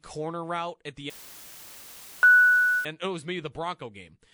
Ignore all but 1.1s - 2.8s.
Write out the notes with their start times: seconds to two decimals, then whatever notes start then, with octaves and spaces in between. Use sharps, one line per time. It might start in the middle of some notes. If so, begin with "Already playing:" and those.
2.23 F#6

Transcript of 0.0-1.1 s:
corner route at the